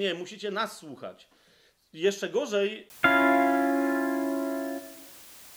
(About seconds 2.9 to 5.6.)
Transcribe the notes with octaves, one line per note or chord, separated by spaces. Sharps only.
C#4 E4 F4 F5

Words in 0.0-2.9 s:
nie, musicie nas słuchać. Jeszcze gorzej,